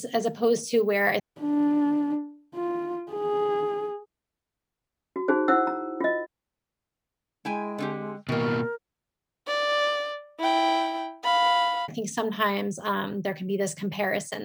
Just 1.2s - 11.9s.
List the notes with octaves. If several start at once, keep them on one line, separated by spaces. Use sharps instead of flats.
D4
F4
G#4
F#4
D#4 F#4 G#4 C5
E4 C5 F#5 E6
A#5
F4 D#5
G#3 E4 G5 G#5
D3 C4 G4
B2 D#3 G3 A#3 A#4
D5
E4 G5
F5 B5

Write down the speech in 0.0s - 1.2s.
as opposed to where I